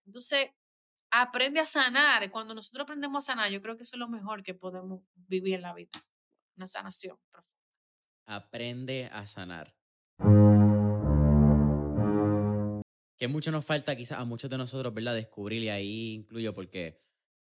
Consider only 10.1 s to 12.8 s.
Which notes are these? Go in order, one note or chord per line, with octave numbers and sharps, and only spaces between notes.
G#2
D2
G#2